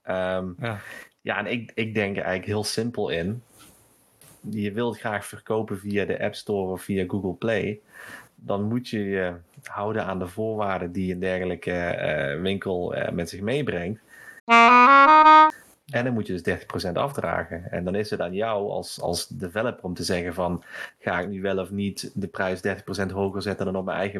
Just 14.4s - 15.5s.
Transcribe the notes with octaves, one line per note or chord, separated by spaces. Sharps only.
A#3
B3
C#4
D#4
D#4